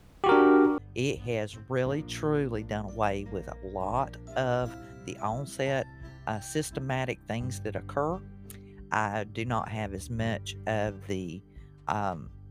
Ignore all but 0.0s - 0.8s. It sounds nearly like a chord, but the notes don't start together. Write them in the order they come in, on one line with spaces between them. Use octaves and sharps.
G4 F#4 A#4 D4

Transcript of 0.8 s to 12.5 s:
it has really truly done away with a lot of the onset uh, systematic things that occur. I do not have as much of the um,